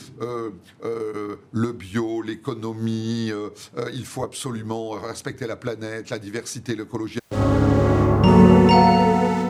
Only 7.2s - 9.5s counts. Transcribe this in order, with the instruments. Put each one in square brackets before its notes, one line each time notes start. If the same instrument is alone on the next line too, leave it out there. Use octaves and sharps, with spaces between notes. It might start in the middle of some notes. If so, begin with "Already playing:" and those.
[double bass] G#1 D2 [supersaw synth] G#2 C#4
[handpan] F#3 A#3 [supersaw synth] B3 A4 [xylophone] A#5
[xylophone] F5 F#5 A#5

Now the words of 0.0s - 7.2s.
euh, euh, le bio, l'économie, euh, euh, il faut absolument respecter la planète, la diversité, l'écologie,